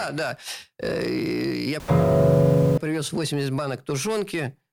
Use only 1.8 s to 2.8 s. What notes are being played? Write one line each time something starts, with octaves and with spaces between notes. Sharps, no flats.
B1 F#2 A#2 C#3 E3 A#3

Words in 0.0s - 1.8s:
Да, да. Я